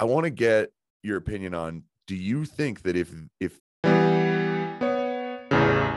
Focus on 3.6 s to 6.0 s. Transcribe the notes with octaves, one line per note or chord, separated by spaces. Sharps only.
E3 G3 B3
B3 C#5
A1 E2 C#3